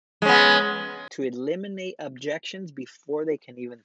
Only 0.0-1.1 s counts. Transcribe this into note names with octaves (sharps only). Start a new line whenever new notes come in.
G#3 B3 C#4